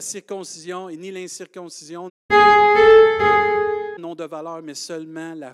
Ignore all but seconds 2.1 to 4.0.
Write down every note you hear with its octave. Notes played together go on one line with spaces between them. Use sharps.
G#4
A4
G#4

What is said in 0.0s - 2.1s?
circoncision et ni l'incirconcision